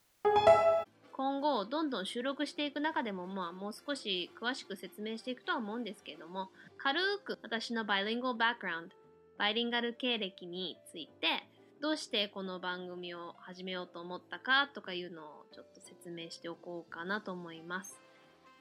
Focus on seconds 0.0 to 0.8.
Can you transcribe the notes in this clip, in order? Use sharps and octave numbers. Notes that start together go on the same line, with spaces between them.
G#4
G#5
E5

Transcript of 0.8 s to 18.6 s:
今後どんどん収録していく中でも、まあもう少し詳しく説明していくとは思うんですけれども、軽く私のバイリンガルバックグラウンド、バイリンガル経歴について、どうしてこの番組を始めようと思ったかとかいうのをちょっと説明しておこうかなと思います。